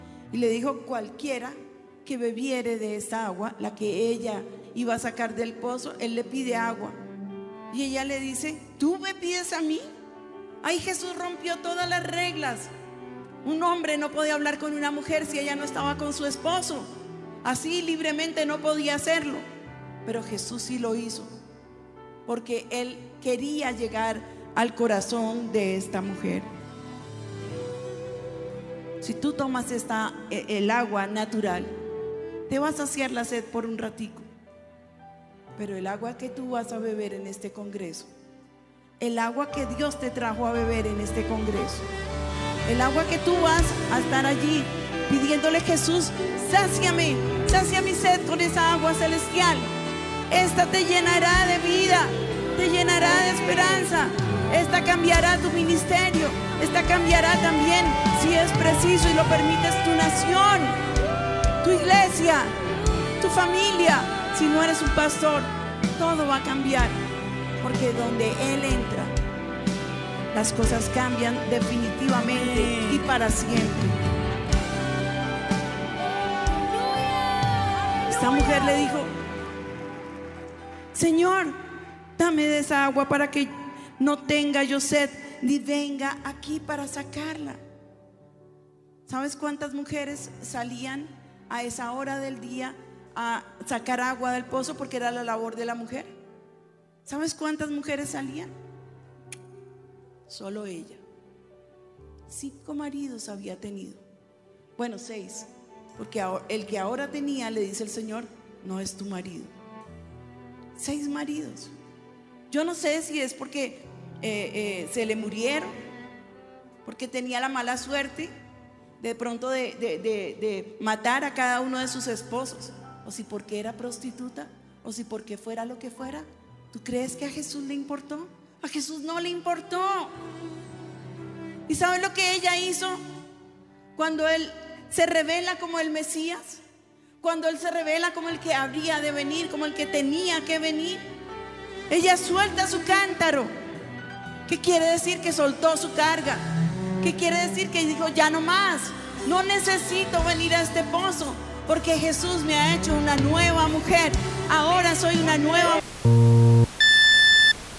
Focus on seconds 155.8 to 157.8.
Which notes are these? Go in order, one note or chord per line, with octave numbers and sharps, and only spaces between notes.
A#2
A6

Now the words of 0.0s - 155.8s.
y le dijo cualquiera que bebiere de esa agua, la que ella iba a sacar del pozo, él le pide agua. Y ella le dice, ¿tú me pides a mí? Ahí Jesús rompió todas las reglas. Un hombre no podía hablar con una mujer si ella no estaba con su esposo. Así libremente no podía hacerlo. Pero Jesús sí lo hizo. Porque él quería llegar al corazón de esta mujer. Si tú tomas esta, e, el agua natural, te vas a saciar la sed por un ratico. Pero el agua que tú vas a beber en este congreso, el agua que Dios te trajo a beber en este congreso, el agua que tú vas a estar allí pidiéndole Jesús, sáciame, sacia mi sed con esa agua celestial. Esta te llenará de vida, te llenará de esperanza. Esta cambiará tu ministerio. Esta cambiará también, si es preciso y lo permites, tu nación, tu iglesia, tu familia. Si no eres un pastor, todo va a cambiar. Porque donde Él entra, las cosas cambian definitivamente y para siempre. Esta mujer le dijo, Señor, dame de esa agua para que no tenga yo sed, ni venga aquí para sacarla. ¿Sabes cuántas mujeres salían a esa hora del día a sacar agua del pozo porque era la labor de la mujer? ¿Sabes cuántas mujeres salían? Solo ella. Cinco maridos había tenido. Bueno, seis. Porque el que ahora tenía, le dice el Señor, no es tu marido. Seis maridos. Yo no sé si es porque eh, eh, se le murieron, porque tenía la mala suerte de pronto de, de, de, de, matar a cada uno de sus esposos, o si porque era prostituta, o si porque fuera lo que fuera. ¿Tú crees que a Jesús le importó? A Jesús no le importó. ¿Y sabes lo que ella hizo cuando él se revela como el Mesías? Cuando él se revela como el que habría de venir, como el que tenía que venir. Ella suelta su cántaro. ¿Qué quiere decir? Que soltó su carga. ¿Qué quiere decir? Que dijo, ya no más. No necesito venir a este pozo porque Jesús me ha hecho una nueva mujer. Ahora soy una nueva